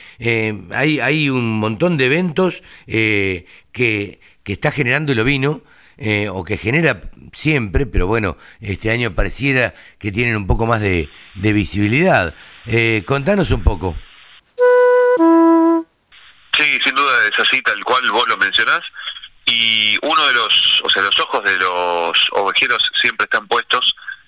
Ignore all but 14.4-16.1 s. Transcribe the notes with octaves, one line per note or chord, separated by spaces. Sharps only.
B4
E4